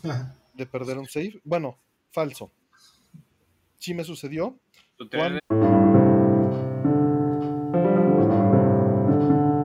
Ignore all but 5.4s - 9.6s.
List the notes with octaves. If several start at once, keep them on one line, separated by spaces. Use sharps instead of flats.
A2
G2
G2
A2
C3
D3
F3
G3
F3
D3
A2
G2
A2
C3
D3
D3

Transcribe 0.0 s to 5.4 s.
de perder un save. Bueno, falso. Sí me sucedió, ¿Tu ¿Cuándo?